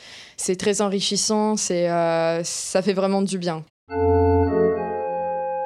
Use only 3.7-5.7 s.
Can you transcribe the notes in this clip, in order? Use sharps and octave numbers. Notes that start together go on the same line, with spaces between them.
F2 C#4 A4 F5 A5 F#6
F3 A3 F#4 G#4 A4 D#5
C5 G#5